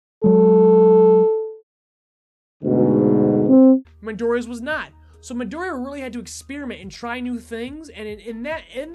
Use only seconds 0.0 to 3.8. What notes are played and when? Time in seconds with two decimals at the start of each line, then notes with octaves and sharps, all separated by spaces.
0.24 F#3 G#3 A4
2.63 D2 G#2 B2
3.49 C4